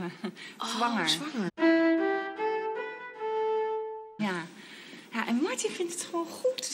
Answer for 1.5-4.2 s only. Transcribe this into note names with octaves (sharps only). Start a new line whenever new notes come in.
E4
G4
A4
B4
A4